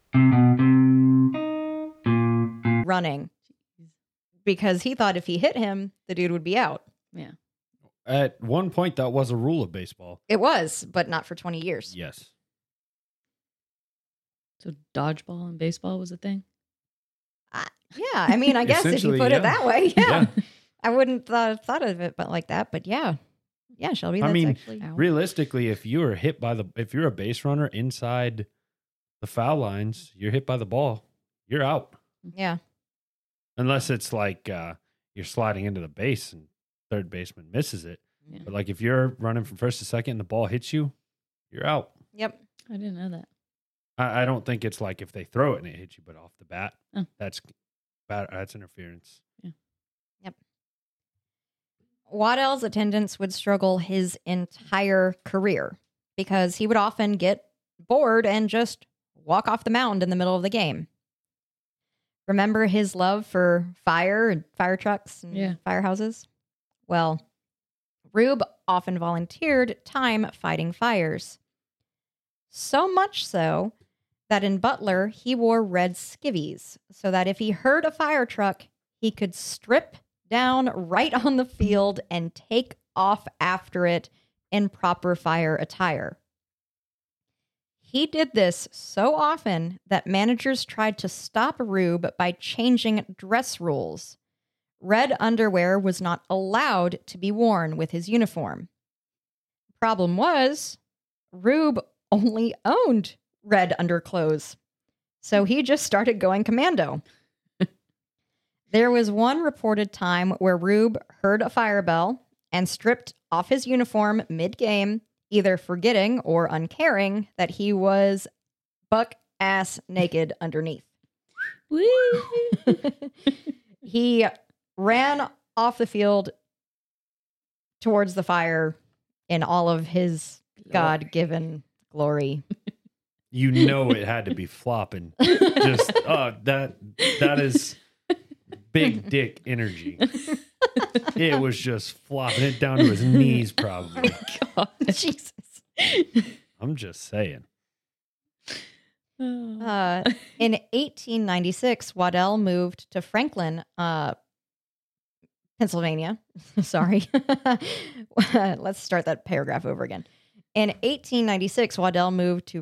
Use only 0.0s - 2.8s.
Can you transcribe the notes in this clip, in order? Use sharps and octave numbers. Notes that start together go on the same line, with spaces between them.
C3
B2
C3
D#4
A#2
A#2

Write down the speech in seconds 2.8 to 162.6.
running because he thought if he hit him, the dude would be out. Yeah. At one point, that was a rule of baseball. It was, but not for 20 years. Yes. So dodgeball and baseball was a thing. Yeah, I mean, I guess if you put yeah. it that way, yeah. Yeah. I wouldn't thought thought of it, but like that. But yeah, yeah, Shelby. I mean, actually Realistically, if you are hit by the, if you're a base runner inside the foul lines, you're hit by the ball, you're out. yeah, Unless it's like uh, you're sliding into the base and third baseman misses it. Yeah. But like if you're running from first to second and the ball hits you, you're out. yep, I didn't know that. I, I don't think it's like if they throw it and it hits you, but off the bat, Oh. that's bat, that's interference. Yep. Waddell's attendance would struggle his entire career because he would often get bored and just walk off the mound in the middle of the game. Remember his love for fire and fire trucks and Yeah. firehouses? Well, Rube often volunteered time fighting fires. So much so that in Butler, he wore red skivvies so that if he heard a fire truck, he could strip down right on the field and take off after it in proper fire attire. He did this so often that managers tried to stop Rube by changing dress rules. Red underwear was not allowed to be worn with his uniform. Problem was, Rube only owned red underclothes. So he just started going commando. there was one reported time where Rube heard a fire bell and stripped off his uniform mid game, either forgetting or uncaring that he was buck ass naked underneath. He ran off the field towards the fire in all of his God given glory. You know it had to be flopping. Just uh, that that is big dick energy. It was just flopping it down to his knees, probably. God, Jesus. I'm just saying. Oh. Uh, in 1896, Waddell moved to Franklin, uh, Pennsylvania. Sorry. Let's start that paragraph over again. In 1896, Waddell moved to